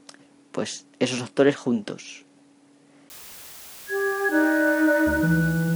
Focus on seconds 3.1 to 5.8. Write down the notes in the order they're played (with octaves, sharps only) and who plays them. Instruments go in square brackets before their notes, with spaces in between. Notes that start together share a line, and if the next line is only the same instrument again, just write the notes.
[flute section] G4 G#6
D#4 D5 F#6
[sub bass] D2
[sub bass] E3 [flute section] F#6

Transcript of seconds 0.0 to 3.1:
pues esos actores juntos.